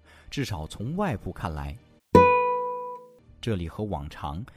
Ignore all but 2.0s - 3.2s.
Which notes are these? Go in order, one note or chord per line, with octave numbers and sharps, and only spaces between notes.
B4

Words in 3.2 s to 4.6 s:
这里和往常